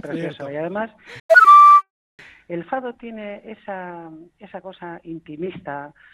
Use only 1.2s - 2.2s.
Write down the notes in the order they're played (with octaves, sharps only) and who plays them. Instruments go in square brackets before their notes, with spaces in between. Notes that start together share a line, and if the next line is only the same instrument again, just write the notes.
[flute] E5
F#6
E6
D6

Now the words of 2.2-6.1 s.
el fado tiene esa, esa cosa intimista